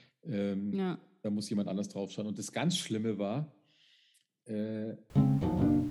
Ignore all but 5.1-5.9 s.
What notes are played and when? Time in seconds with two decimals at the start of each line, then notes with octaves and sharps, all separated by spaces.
5.15 C#3 G#3 C4
5.41 D#2 G#2 F3 F#3
5.57 F#1 B2 A#3 D4